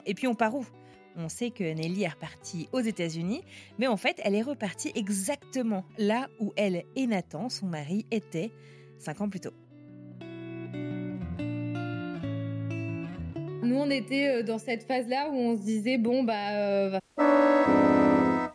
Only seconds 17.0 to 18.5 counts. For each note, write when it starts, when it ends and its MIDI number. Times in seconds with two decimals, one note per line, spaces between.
17.19 18.45 59
17.19 17.62 62
17.19 18.45 63
17.19 17.65 73
17.19 18.45 76
17.66 18.42 41
17.66 18.34 44
17.66 18.21 62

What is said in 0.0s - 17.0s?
Et puis on part où? On sait que Nelly est repartie aux États-Unis, mais en fait, elle est repartie exactement là où elle et Nathan, son mari, étaient cinq ans plus tôt. Nous, on était euh, dans cette phase-là où on se disait bon bah euh, va